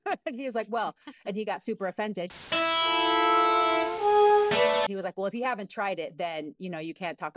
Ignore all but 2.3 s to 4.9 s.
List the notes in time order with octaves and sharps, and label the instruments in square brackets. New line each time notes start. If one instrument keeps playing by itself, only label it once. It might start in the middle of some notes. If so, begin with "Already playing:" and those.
[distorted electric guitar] E4
[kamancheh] F4 A4
G#4 G#5
[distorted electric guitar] A3 [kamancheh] B4 D5